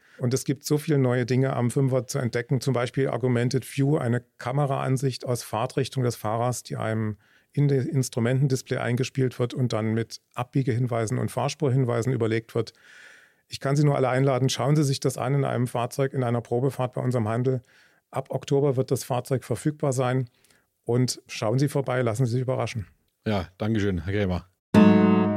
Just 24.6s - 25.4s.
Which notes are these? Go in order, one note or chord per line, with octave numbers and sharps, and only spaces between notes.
G#2 F#3 A3